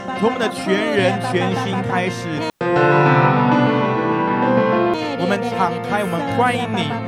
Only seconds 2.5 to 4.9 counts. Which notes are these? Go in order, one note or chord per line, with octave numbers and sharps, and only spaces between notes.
F3
D3
G3
C3
B3
B2
D4
A3
G3
E3
G3
B2
C4
A3
F4